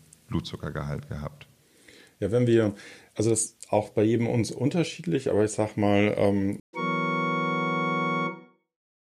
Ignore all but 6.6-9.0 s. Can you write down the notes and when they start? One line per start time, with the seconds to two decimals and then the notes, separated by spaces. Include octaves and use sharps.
6.76 E3 F#3 B3 A#4 C#6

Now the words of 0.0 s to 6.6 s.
Blutzuckergehalt gehabt? Ja, wenn wir, also das ist auch bei jedem uns unterschiedlich, aber ich sag mal, ähm,